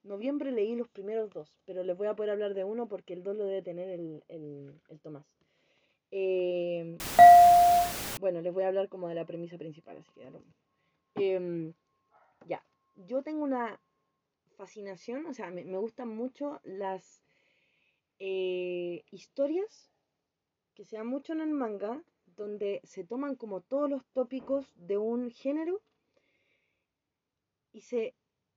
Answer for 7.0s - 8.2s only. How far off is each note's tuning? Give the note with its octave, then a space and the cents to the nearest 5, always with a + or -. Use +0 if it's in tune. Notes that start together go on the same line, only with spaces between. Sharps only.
F5 +10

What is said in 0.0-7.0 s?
noviembre, leí los primeros dos, pero les voy a poder hablar de uno porque el dos lo debe tener el, el, Tomás. Eh,